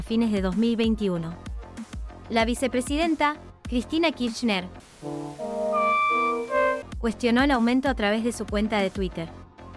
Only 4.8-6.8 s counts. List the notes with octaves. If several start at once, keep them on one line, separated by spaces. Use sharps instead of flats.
D3 E3
G#3 A#3 D#5
D6
B3 E4 A#4
C4 A#4 C5 D5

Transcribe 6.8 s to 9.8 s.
cuestionó el aumento a través de su cuenta de Twitter.